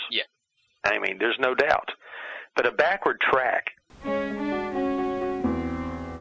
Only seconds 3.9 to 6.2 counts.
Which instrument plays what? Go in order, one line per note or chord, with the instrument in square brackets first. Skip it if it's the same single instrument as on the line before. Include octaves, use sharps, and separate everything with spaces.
[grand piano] G#3 [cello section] C#4
[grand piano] G#3
[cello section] D4
[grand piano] F#4
[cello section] C#4 [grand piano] F#4
[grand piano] F#4
F#4
[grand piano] E2 [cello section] C4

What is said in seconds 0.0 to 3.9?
Yeah. I mean, there's no doubt. But a backward track